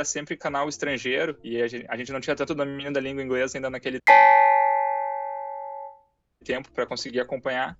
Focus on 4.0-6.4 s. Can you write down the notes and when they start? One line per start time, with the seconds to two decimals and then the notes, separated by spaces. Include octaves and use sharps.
4.07 C#5 G#5 A5 B6 C7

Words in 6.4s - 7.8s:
tempo para conseguir acompanhar.